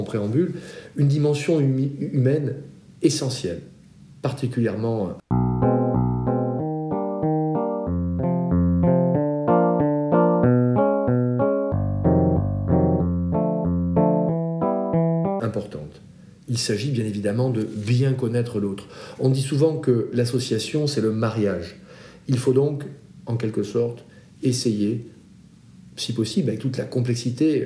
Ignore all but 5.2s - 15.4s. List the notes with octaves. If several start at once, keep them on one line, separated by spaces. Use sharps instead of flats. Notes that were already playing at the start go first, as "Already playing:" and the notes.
B1
B2 G#3 C4
B1
B2 G#3 C4
D#3
G3 A#3 D4
D#3
G3 A#3 D4
F2
C3 F3
F2
C3 F3
D3
F3 A#3 D4 F4
D3
F3 A#3 D4 F4
B2
G#3 C#4
B2
G#3 C#4
G1
F2 C3 D#3 F#3
G1
F2 C3 D#3 F#3
F2
D3 F3 A3
F2
D3 F3 A3
E3
G3 B3 E4
E3
G3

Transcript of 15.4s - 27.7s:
importante. Il s'agit bien évidemment de bien connaître l'autre. On dit souvent que l'association, c'est le mariage. Il faut donc, en quelque sorte, essayer, si possible, avec toute la complexité